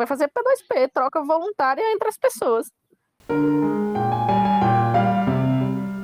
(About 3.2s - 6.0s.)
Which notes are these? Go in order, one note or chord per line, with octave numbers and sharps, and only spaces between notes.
D3 A#4
G#3
A#2 G5
G#5
G3 G#5
G#5
A#2 G5
G3 F5
C3
G3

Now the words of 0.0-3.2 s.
Vai fazer P2P, troca voluntária entre as pessoas.